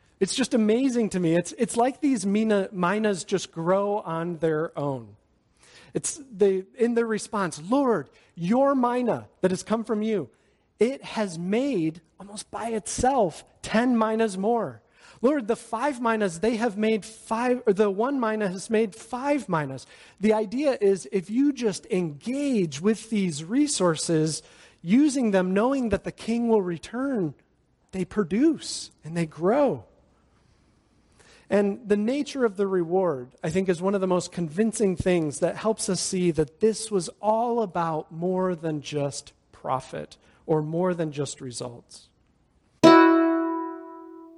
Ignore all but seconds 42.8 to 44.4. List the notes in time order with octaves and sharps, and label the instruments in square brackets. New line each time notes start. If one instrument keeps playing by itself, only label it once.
[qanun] E4 F#4